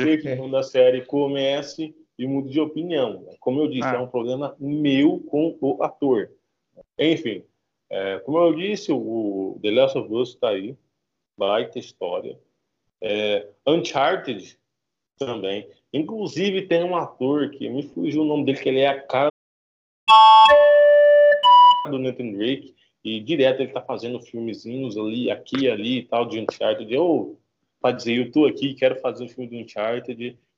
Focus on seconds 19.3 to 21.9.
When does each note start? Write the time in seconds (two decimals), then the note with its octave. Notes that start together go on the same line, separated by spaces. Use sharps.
20.08 A5 C#6
20.49 D5
21.43 B5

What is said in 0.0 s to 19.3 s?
ser que quando a série comece e mude de opinião. Como eu disse, ah. é um problema meu com o ator. Enfim, é, como eu disse, o The Last of Us está aí, baita história. É, Uncharted também. Inclusive tem um ator que me fugiu o nome dele, que ele é a cara